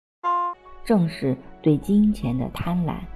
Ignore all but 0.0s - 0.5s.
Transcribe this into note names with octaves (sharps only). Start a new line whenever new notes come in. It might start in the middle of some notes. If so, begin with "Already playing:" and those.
F4